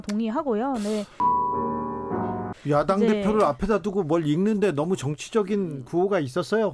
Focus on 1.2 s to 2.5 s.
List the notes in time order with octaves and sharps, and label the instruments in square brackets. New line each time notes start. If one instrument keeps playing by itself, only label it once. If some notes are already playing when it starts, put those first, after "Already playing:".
Already playing: [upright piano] E1 D#2 D#3 [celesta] B5 C#6
[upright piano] E1 D#2 D#3
A#1 G#2 F#3